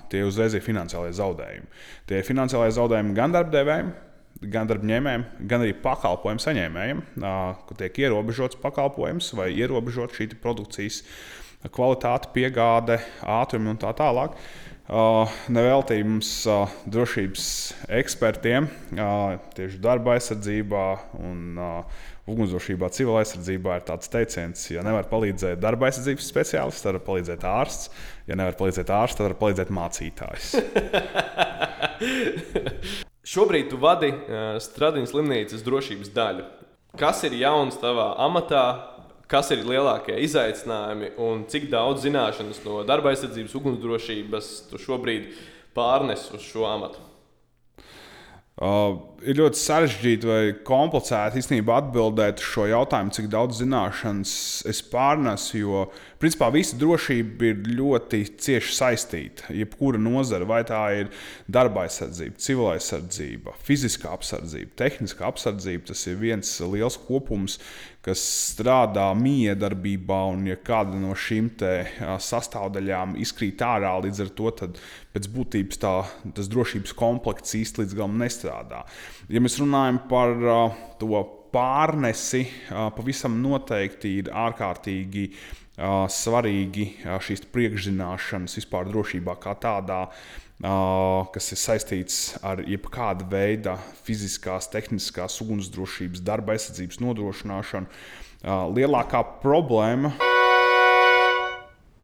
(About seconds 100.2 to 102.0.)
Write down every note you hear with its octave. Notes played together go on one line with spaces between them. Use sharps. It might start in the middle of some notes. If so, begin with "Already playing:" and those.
F#4 B4 C#5 D5 F#5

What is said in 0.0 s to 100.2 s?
tie uzreiz ir finansiālie zaudējumi. Tie ir finansiālie zaudējumi gan darbdevējiem, gan darbņēmējiem, gan arī pakalpojumu saņēmējiem, kur tiek ierobežots pakalpojums vai ierobežot šī produkcijas kvalitāte, piegāde, ātrumi un tā tālāk. Nevelti mums drošības ekspertiem tieši darba aizsardzībā un ugunsdrošībā, civil aizsardzībā ir tāds teiciens, ja nevar palīdzēt darba aizsardzības speciālists, tad var palīdzēt ārsts. Ja nevar palīdzēt ārsts, tad var palīdzēt mācītājs. Šobrīd tu vadi uh, Stradiņas slimnīcas drošības daļu. Kas ir jauns tavā amatā? Kas ir lielākie izaicinājumi un cik daudz zināšanas no darba aizsardzības, ugunsdrošības tu šobrīd pārnes uz šo amatu? Uh, ir ļoti sarežģīti vai komplicēti īstenībā atbildēt uz šo jautājumu, cik daudz zināšanas es pārnesu. Jo, principā, visa drošība ir ļoti cieši saistīta. Jebkura nozara, vai tā ir darba aizsardzība, civila aizsardzība, fiziskā apsardzība, tehniskā apsardzība, tas ir viens liels kopums, kas strādā miedarbībā, un ja kāda no šīm sastāvdaļām izkrīt ārā, līdz ar to pēc būtības tā, tas drošības komplekts īsti līdz galam nestrādā. Ja mēs runājam par to pārnesi, pavisam noteikti ir ārkārtīgi svarīgi šīs priekšzināšanas vispār drošībā kā tādā. Kas ir saistīts ar jebkāda veida fiziskās, tehniskās, ugunsdrošības, darba aizsardzības nodrošināšanu. Lielākā problēma,